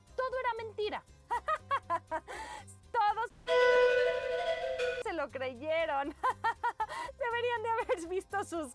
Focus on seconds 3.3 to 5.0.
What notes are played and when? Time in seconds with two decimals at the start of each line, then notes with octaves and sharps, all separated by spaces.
3.48 B4 E5
3.60 C5
3.70 D5
3.82 B4
3.89 C5
3.97 D5
4.05 E5
4.13 B4
4.21 C5
4.30 E5
4.38 F5
4.45 E5
4.62 C5
4.79 B4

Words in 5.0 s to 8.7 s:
se lo creyeron. Deberían de haber visto sus